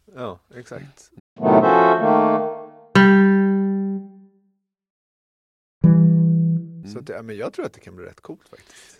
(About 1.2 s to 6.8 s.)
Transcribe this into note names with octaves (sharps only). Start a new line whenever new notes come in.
A2 C3 D#3 F#3 A3 B3
F3 C#4 F#4 A4 C5 E5
D#3 A3 A#3
G3
E3 G3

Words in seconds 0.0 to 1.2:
Ja, exakt.